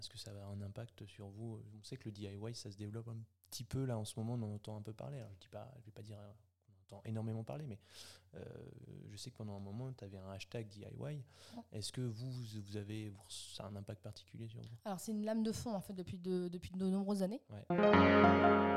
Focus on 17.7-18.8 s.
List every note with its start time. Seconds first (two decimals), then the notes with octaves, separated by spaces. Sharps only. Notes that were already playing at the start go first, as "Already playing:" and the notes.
Already playing: F3 F5
17.78 G#3 D#5
17.93 F#2
18.08 G#3
18.23 F#2 F5
18.39 G#3 F5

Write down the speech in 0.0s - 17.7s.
Est-ce que ça a un impact sur vous? On sait que le DIY, ça se développe un petit peu là en ce moment, on en entend un peu parler. Alors, je je vais pas dire euh, entend énormément parler, mais euh, je sais que pendant un moment, tu avais un hashtag DIY. Est-ce que vous, vous avez. vous- ça a un impact particulier sur vous? Alors c'est une lame de fond en fait depuis de, depuis de nombreuses années. Ouais.